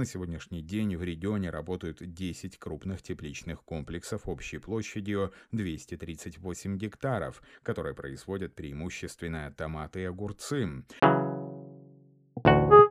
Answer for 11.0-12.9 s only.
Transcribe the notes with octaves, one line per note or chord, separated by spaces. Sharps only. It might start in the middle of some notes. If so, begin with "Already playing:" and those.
C#3 E3 F#3
A1 D2 F#4
G#4